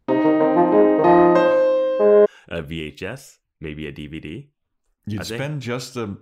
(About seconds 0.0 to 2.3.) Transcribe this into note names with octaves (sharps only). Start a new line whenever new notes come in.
C3 D#4
D#3
D#3 C4
F3
G#3 D#4
D#3
F3 D#5
C5
G#3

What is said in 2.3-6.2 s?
a VHS, maybe a DVD. You'd I think- spend just the